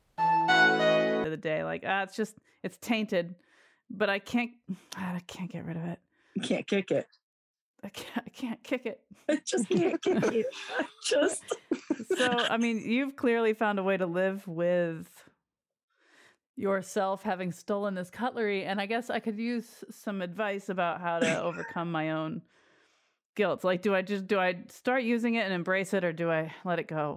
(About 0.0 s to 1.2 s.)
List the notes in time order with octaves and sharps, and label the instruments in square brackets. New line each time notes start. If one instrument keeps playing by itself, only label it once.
[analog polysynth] E3 [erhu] A5
[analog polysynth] A3 C#4 F#4 B4 [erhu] F#5
[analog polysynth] E3 [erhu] D#5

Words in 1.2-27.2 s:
of the day. Like, ah, it's just it's tainted. But I can't I can't get rid of it. You can't kick it. I can't I can't kick it. I just can't kick it. Just So I mean, you've clearly found a way to live with yourself having stolen this cutlery. And I guess I could use some advice about how to overcome my own guilt. Like, do I just do I start using it and embrace it, or do I let it go?